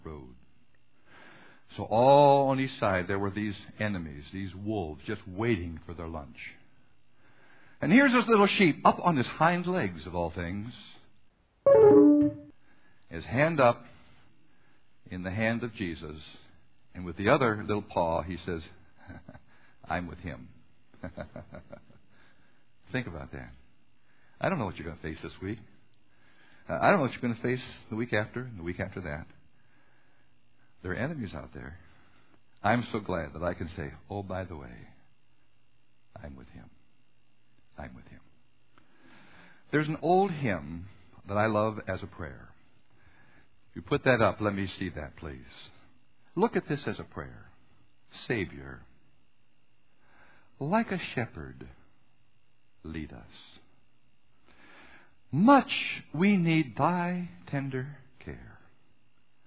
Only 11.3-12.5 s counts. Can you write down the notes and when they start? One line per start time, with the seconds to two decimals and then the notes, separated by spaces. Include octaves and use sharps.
11.66 C#5
11.75 A4
11.83 G#4
11.91 D4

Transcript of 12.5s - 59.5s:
his hand up in the hand of Jesus. And with the other little paw, he says, I'm with him. Think about that. I don't know what you're going to face this week. Uh, I don't know what you're going to face the week after and the week after that. There are enemies out there. I'm so glad that I can say, oh, by the way, I'm with him. I'm with him. There's an old hymn that I love as a prayer. If you put that up, let me see that, please. Look at this as a prayer. Savior, like a shepherd, lead us. Much we need thy tender care.